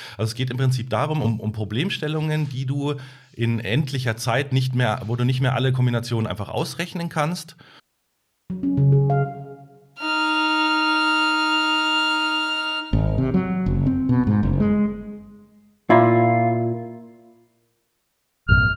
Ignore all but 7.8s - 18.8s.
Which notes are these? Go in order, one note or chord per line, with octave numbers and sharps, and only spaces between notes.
F#3
C#4
C#3
G#4
F5
D#4 F6
G#1
C3
F#3
F#1
C4
B2
G#2
F#1
G#3
A#2 E4 F4
A1 F#2 B2 F6